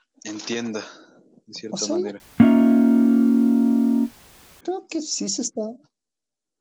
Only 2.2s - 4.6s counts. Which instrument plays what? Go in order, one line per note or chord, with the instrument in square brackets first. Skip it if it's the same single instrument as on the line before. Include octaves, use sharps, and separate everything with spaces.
[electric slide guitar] A#3 C#4 D#4 F4 E5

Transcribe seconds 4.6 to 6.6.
creo que sí se está.